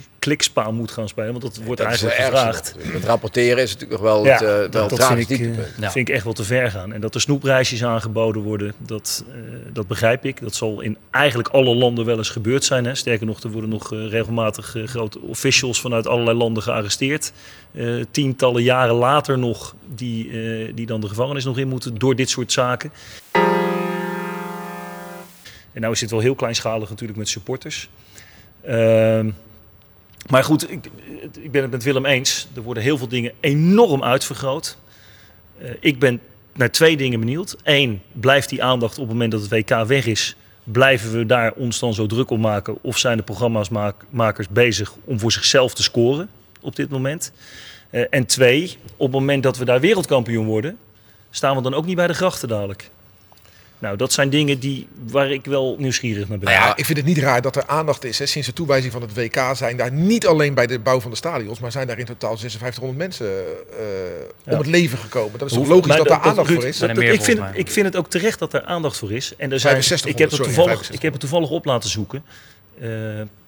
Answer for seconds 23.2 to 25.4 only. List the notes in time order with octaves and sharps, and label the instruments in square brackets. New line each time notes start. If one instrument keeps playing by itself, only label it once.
[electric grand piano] F3 G3 G#4 A#5 B6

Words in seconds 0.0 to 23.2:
klikspaal moet gaan spelen, want dat wordt dat eigenlijk gevraagd. Het rapporteren is natuurlijk nog wel ja, het, uh, wel dat vind ik, uh, ja. vind ik echt wel te ver gaan. En dat er snoepreisjes aangeboden worden, dat, uh, dat begrijp ik. Dat zal in eigenlijk alle landen wel eens gebeurd zijn. Hè. Sterker nog, er worden nog regelmatig grote officials vanuit allerlei landen gearresteerd. tientallen jaren later nog, die, die dan de gevangenis nog in moeten door dit soort zaken.